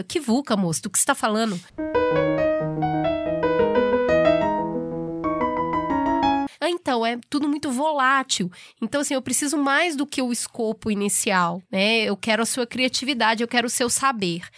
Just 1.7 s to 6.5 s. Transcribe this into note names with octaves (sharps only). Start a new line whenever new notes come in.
D#4
D#4 B4
D#3 C#5
D#4
D#5
D#4
D#3
D#3
F#5
D#4
D#4 E5
E3 D#5
D#4 B4
G#3 A#4
B3 B4
B3 B4
E3 D#5
D#4 E5
G#3 A#5
E3
B3
E3
E3
D#4 C#6
B3 B5
E3 B5
D#4 B5
C#4 A#5
E4 A#5
C#4 G#5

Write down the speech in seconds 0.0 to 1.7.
Que VUCA, moço? Do que você está falando?